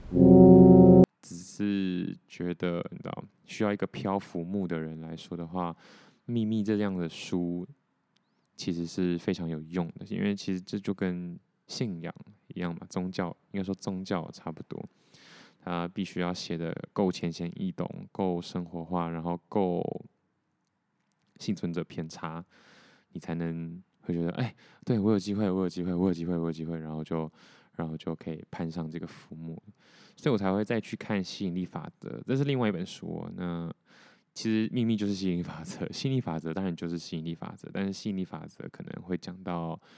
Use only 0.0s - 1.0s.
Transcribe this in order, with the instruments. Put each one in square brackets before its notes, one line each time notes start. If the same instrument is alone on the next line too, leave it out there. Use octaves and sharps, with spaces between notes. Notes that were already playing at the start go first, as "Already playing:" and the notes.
[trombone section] F2 C3 F#3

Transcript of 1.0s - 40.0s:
只是觉得你知道需要一个漂浮木的人来说的话，《秘密》这样的书其实是非常有用的，因为其实这就跟信仰一样嘛，宗教应该说宗教差不多，它必须要写的够浅显易懂，够生活化，然后够。幸存者偏差，你才能会觉得，哎，对我有机会，我有机会，我有机会，我有机会，然后就，然后就可以攀上这个浮木，所以我才会再去看吸引力法则。这是另外一本书。那其实秘密就是吸引力法则，吸引力法则当然就是吸引力法则，但是吸引力法则可能会讲到